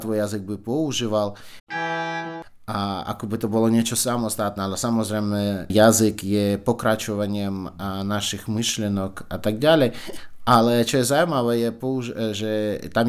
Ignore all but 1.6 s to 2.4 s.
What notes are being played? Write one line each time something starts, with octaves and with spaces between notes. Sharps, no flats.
E3 G4 G#5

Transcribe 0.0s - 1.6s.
tvoj jazyk by používal